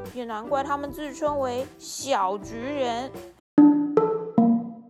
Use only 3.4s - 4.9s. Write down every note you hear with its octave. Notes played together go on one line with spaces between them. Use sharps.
D4
A4
A#3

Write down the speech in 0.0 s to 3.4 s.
也难怪他们自称为小橘人。